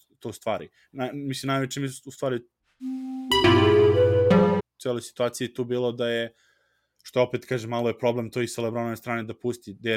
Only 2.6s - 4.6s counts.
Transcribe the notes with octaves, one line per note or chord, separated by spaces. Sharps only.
C4
G1 G4 B5
G2 A#2 C4 E4 F4 G4
G#4
B4
F3 G3 G#4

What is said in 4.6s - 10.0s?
celoj situaciji tu bilo da je što opet kaže malo je problem to i sa Lebronove strane da pusti, da je